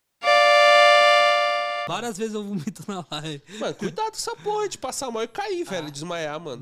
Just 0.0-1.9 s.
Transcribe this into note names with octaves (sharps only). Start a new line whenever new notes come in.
D5 F5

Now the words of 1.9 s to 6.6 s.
Várias vezes eu vomito na live. Mano, cuidado com essa porra de passar mal e cair, velho. Desmaiar, mano.